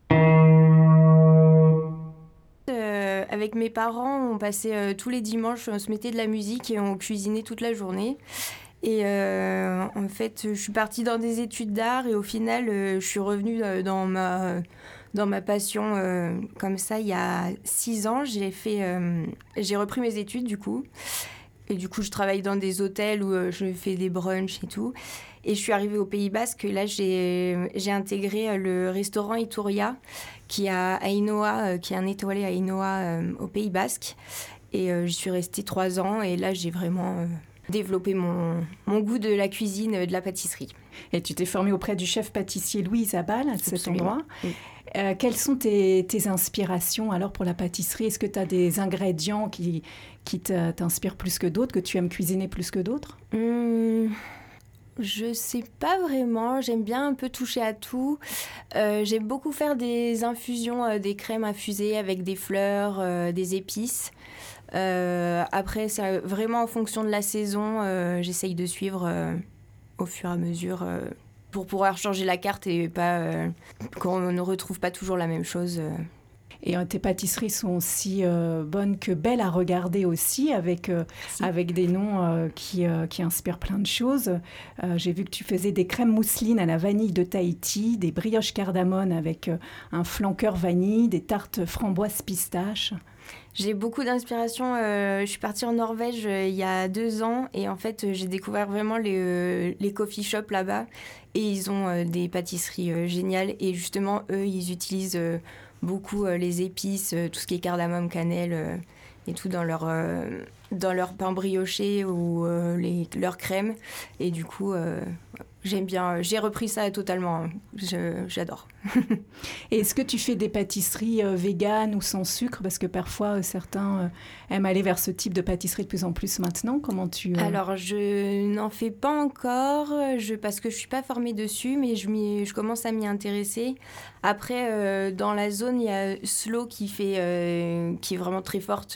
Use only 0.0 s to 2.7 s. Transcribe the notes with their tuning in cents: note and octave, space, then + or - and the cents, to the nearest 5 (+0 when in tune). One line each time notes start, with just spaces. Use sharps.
D#3 +40